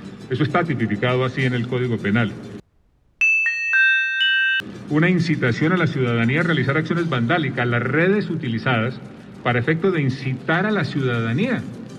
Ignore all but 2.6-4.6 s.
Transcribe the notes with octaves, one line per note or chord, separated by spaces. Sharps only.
E7
A#6
G6
F#7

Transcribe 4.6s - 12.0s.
Una incitación a la ciudadanía a realizar acciones vandálicas. Las redes utilizadas para efecto de incitar a la ciudadanía